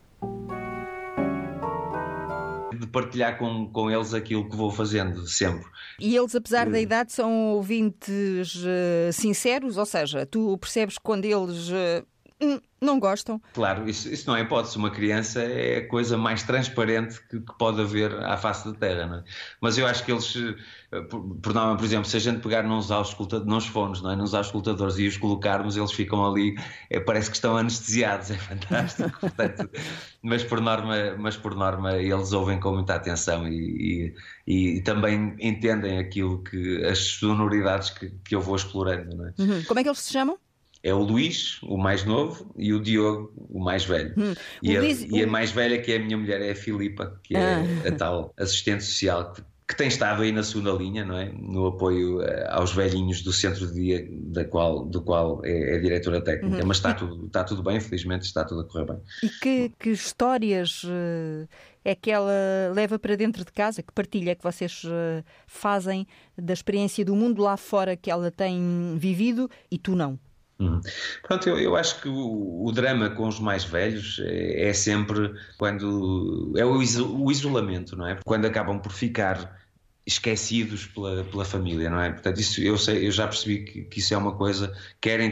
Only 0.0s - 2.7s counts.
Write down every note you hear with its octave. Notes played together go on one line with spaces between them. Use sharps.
A#1 A#2 G3 G4
F#4 C#5 D#5
E2 D3 F3 G3 C#4 D5 E5 C#6
A3 A4 A#4 A#5
D#4 G4 B4
G3 E4 F5 F6